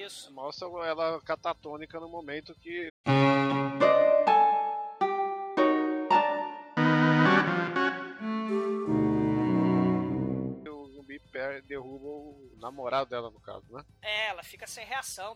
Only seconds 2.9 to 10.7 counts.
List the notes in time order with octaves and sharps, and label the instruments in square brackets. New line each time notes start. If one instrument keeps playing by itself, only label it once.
[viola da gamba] C#3
[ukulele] D4 C5 D5 D#5
A4 G#5 A5
G4
D#4 F#4 A#4 C#5
D4 A#4 A5 A#5
[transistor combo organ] D#3 B3
G3 C#4 D4 F#4
F3
C#4 F#4
[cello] A3
[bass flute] G4
[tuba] D2 [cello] B2 [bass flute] D#4
[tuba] F#2
C2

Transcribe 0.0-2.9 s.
Isso. Mostra ela catatônica no momento que